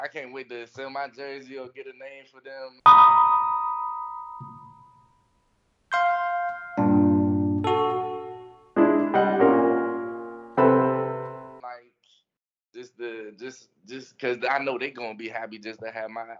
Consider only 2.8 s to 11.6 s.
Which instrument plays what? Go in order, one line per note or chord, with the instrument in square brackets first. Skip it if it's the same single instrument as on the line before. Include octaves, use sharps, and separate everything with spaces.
[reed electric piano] A#5 B5 D#6
[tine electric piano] F5 C6 G6
G2 A#2 D4
F#4 A4
[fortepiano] G#3 D4 E4
G3 D#5 F#5
A#2 A#3 C#4 F4 A#4
C3 C4 A4 B4 B5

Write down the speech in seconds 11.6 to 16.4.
Like, just the just just because I know they're gonna be happy just to have my